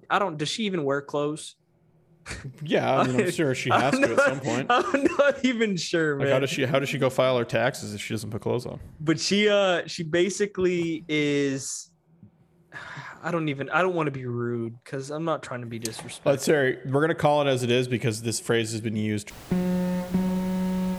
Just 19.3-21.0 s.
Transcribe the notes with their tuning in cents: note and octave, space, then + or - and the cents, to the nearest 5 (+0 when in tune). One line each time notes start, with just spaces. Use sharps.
F#3 -40
F#3 +0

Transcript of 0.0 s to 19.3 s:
I don't. Does she even wear clothes? Yeah, I mean, I'm sure she has I'm to at some point. I'm not even sure, Like, man. how does she? How does she go file her taxes if she doesn't put clothes on? but she uh she basically is. I don't even. I don't want to be rude because I'm not trying to be disrespectful. Let's say we're gonna call it as it is because this phrase has been used